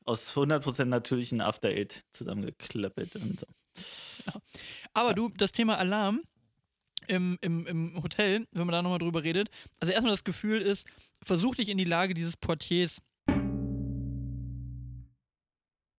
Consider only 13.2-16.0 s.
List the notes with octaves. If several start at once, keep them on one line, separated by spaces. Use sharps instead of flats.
B1 G3 G#3 C#4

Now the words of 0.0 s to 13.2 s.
Aus 100% natürlichen After Eight zusammengeklöppelt und so. Aber du, das Thema Alarm, im, im, im Hotel, wenn man da nochmal drüber redet. Also erstmal das Gefühl ist, versuch dich in die Lage dieses Portiers